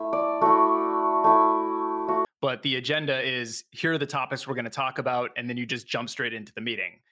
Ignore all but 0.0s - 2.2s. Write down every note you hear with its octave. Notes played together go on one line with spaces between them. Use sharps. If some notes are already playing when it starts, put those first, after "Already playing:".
Already playing: A3 E4 E5
D5
A3 E4 F#4
A3 E4
A3 F#4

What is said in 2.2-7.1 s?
but the agenda is here are the topics we're going to talk about and then you just jump straight into the meeting.